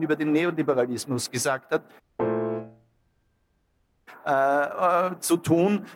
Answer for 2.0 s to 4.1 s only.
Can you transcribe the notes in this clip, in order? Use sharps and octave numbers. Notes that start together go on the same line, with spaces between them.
A#2 A3 E4 A4 C5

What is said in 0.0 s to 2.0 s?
über den Neoliberalismus gesagt hat,